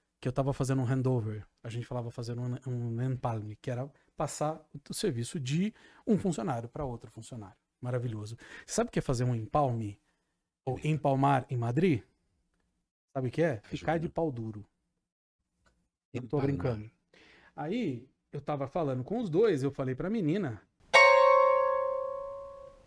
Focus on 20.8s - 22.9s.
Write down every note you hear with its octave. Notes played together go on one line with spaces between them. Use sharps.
C5 C#5 A#5 C#6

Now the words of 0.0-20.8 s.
que eu estava fazendo um handover, a gente falava fazer um, um empalme, que era passar o serviço de um funcionário para outro funcionário. Maravilhoso. Sabe o que é fazer um empalme? Ou empalmar em Madrid? Sabe o que é? Ficar de pau duro. Não tô brincando. Aí, eu tava falando com os dois, eu falei pra menina,